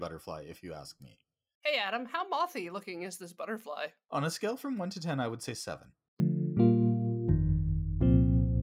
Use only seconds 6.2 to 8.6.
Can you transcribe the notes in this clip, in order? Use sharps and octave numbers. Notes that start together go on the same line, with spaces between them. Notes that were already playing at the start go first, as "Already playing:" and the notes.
Already playing: D3 F3 A3
A#2 G3 A#3 F4
G1 F2 D#3
C2 A#2 F3 C4